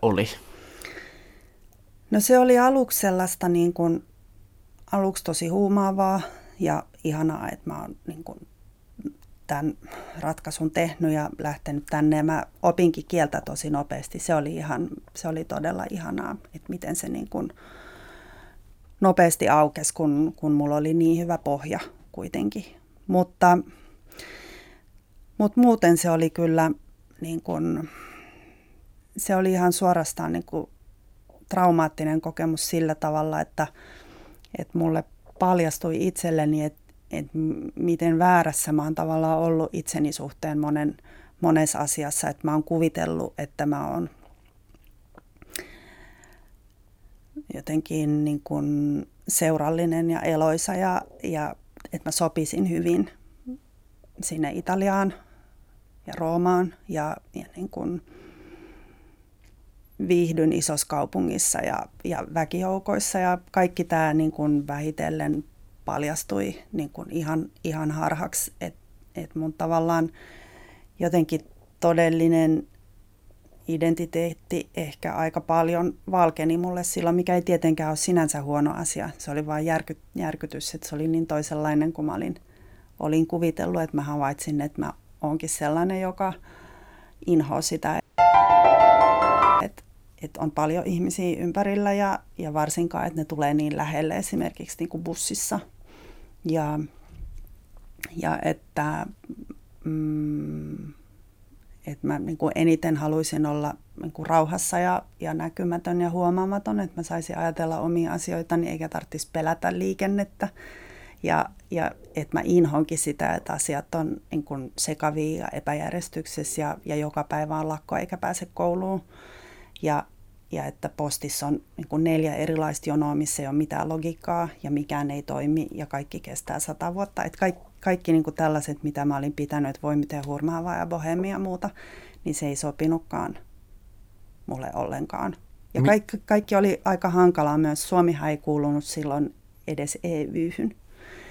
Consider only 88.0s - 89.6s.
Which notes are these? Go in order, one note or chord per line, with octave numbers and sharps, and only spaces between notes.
F5 A5
G5 B5
F5 A5
E5 G5
F5 A5
A5 C6
C6 E6
E6
B5 D6